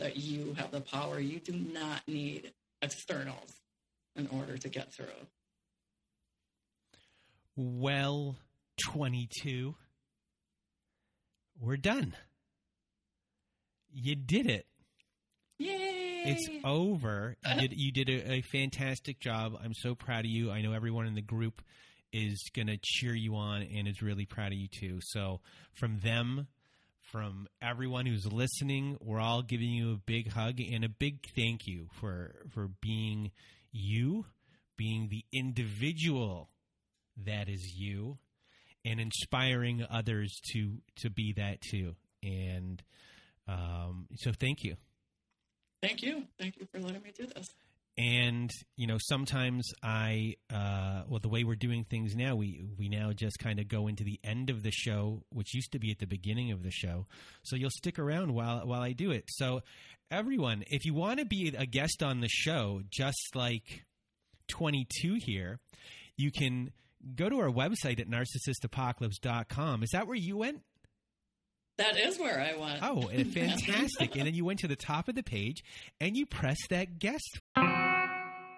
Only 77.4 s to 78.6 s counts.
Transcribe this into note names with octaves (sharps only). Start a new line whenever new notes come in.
C4
F3
F#4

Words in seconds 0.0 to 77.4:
that you have the power. You do not need externals in order to get through. Well 22. We're done. You did it. It's over. You did, you did a, a fantastic job. I'm so proud of you. I know everyone in the group is going to cheer you on and is really proud of you too. So, from them, from everyone who's listening, we're all giving you a big hug and a big thank you for for being you, being the individual that is you and inspiring others to to be that too. And um, so, thank you. Thank you. Thank you for letting me do this. And you know, sometimes I, uh, well, the way we're doing things now, we we now just kind of go into the end of the show, which used to be at the beginning of the show. So you'll stick around while while I do it. So, everyone, if you want to be a guest on the show, just like 22 here, you can go to our website at narcissistapocalypse.com. Is that where you went? That is where I went. Oh, and fantastic. and then you went to the top of the page and you pressed that guest